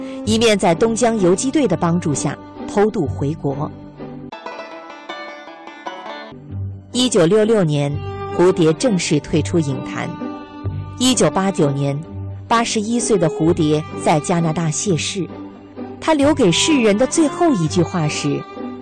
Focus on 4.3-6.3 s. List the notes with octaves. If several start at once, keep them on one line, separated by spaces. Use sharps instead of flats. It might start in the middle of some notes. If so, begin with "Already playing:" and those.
E3 E5 A5
B4 E5
D4
B4 E5
E3
D4
E3 D5 F#5
D4
E3
D4
F#3 F#5 B5
A3 D4